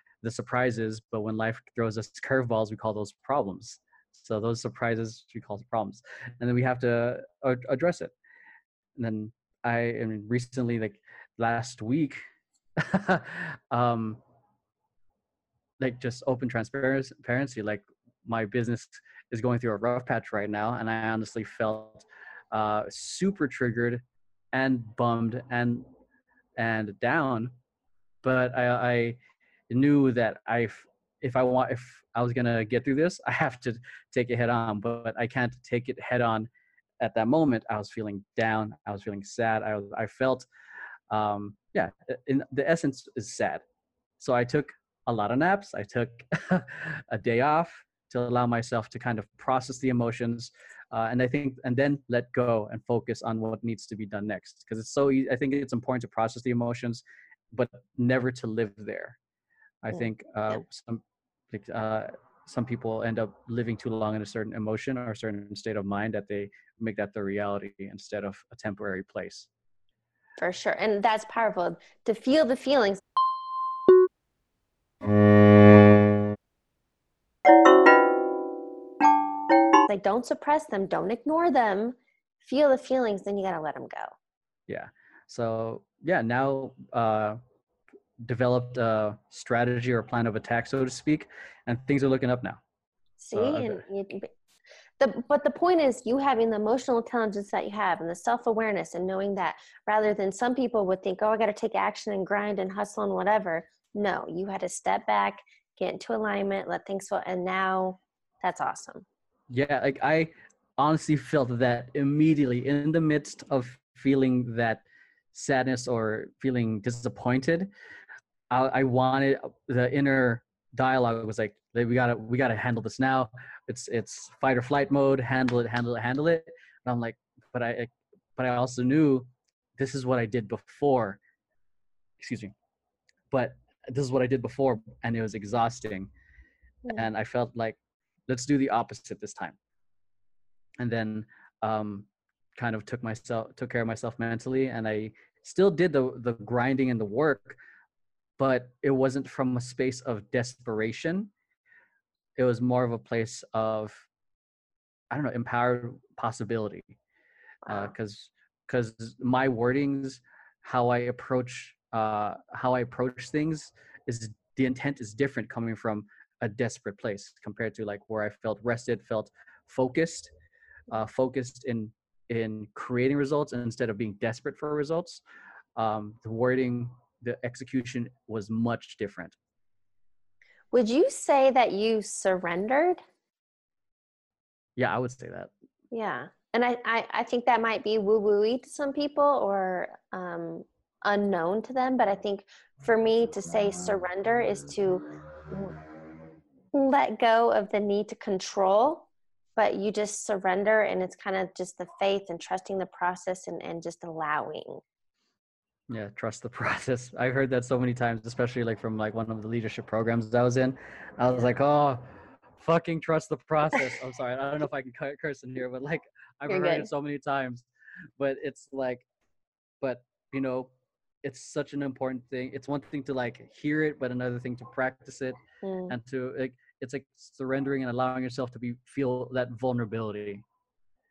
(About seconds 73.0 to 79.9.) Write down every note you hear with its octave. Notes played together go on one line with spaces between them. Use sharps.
C6
F#4
G#2
E4 C#5 D5 F#5
C#4 F#4 C5 E5 C#6 E6
D4 F4 B4 D#5 G5 B5
D4 G5 A5 D6
E4 C#5 G5
D#4 G4 B5 C6